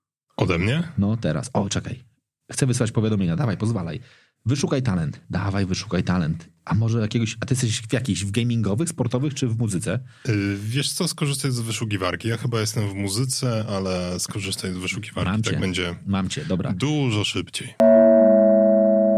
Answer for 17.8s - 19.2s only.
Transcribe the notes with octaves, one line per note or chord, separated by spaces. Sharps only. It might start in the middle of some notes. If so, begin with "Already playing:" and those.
Already playing: A#3 C#5 E5
E4
G#3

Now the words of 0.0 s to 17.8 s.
Ode mnie? No teraz. O, czekaj. Chcę wysłać powiadomienia. Dawaj, pozwalaj. Wyszukaj talent. Dawaj, wyszukaj talent. A może jakiegoś... A ty jesteś w jakichś w gamingowych, sportowych czy w muzyce? Y, Wiesz co, skorzystaj z wyszukiwarki. Ja chyba jestem w muzyce, ale skorzystaj z wyszukiwarki. Mam tak cię. będzie Mam cię, dobra. dużo szybciej.